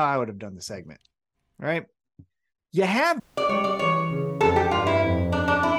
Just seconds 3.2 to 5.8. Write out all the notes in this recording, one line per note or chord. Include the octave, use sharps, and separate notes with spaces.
D5
G3 C#5
D5
E3 C#5
C#3
F2 A4
G4
G2 F4
E4
F2
D4
D4
E4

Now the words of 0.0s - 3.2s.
I would have done the segment, right? You have